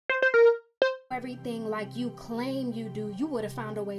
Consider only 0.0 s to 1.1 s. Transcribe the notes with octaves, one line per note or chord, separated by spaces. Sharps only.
C5
C5
A#4
C5